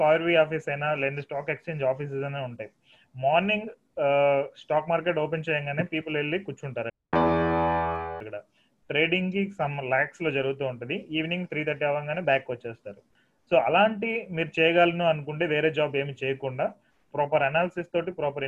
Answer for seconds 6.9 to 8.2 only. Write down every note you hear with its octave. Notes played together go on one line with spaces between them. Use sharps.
E2 D5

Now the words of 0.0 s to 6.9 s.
కార్వి ఆఫీస్ అయినా లేదా స్టాక్ ఎక్స్చేంజ్ ఆఫీసెస్ అయినా ఉంటాయి. మార్నింగ్ స్టాక్ మార్కెట్ ఓపెన్ చేయగానే పీపుల్ వెళ్ళి కూర్చుంటారు